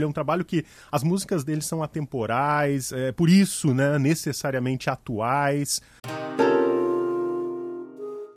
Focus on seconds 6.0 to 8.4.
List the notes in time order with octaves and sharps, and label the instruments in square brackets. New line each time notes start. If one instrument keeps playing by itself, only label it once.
[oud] C3 D#3
[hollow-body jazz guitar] C#4 G4 A4 [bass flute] F4 [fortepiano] A#4 A5
[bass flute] G#4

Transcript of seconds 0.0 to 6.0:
É um trabalho que as músicas dele são atemporais, é, por isso, né, necessariamente atuais